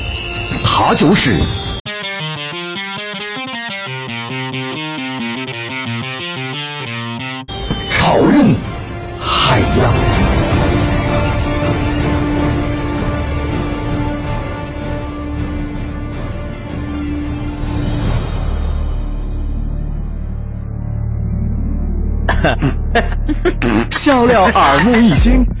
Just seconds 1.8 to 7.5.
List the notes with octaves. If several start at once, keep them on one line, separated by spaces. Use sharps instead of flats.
G#3
G3
D#3
D3
F3
G3
G#3
G3
G#3
C4
C4
A#3
G3
C3
A#2
C3
C3
F3
D#3
C3
A#2
C3
C3
A#2
C3
A#2
C3
F3
C3
D3
C3
A#2
C3